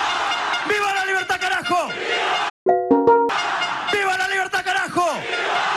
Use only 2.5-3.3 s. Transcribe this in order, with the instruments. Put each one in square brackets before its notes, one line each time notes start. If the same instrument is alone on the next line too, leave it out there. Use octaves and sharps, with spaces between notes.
[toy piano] F#4 B4 F5
[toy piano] C#4 [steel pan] A#4
[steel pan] A#4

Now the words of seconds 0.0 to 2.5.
¡Viva la libertad, carajo!